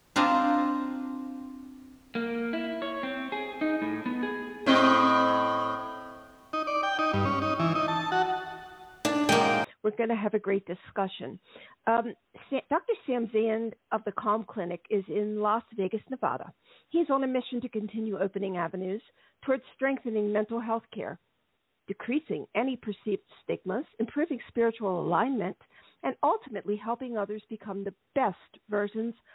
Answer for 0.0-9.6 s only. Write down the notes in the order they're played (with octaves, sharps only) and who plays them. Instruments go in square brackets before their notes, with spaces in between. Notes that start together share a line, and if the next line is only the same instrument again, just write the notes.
[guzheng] C4 D4 F4 D#5 A#5
[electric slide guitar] A#3
E4
C#5
C4
G#4
D#4
A2
B3
G#4
[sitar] A2 C4 D#5
[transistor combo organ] D#4
D5
G5
D#4
G2
C#4
D#4
E3
D#4
A5
F#4
[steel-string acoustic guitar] D4
[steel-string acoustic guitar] F#2 G5 [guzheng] G#3 A#3